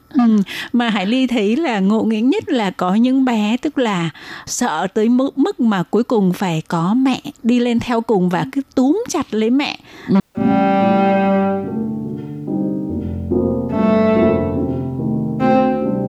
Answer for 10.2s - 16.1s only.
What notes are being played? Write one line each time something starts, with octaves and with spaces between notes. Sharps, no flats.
A1 G3
A2 F3
G2
D3 A3
D3
G3 C4 D#4
F1
F2 C3 F3 A#3
G1 A3
F2 D3 F3 A#3
C3
D#3 A3
D2 C4
C3 G3 D4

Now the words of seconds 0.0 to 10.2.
ừ. mà Hải Ly thấy là ngộ nghĩnh nhất là có những bé tức là sợ tới mức mức mà cuối cùng phải có mẹ đi lên theo cùng và cứ túm chặt lấy mẹ ừ.